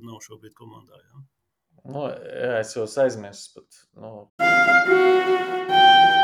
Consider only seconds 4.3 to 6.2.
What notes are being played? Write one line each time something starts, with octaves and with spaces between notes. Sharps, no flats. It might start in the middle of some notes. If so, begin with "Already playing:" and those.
F5
F#4
G5